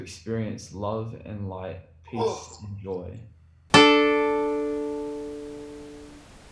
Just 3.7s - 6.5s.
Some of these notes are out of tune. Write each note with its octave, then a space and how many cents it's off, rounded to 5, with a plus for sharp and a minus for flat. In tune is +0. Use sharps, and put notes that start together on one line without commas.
D4 +0 A4 +0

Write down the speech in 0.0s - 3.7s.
experience love and light, peace and joy.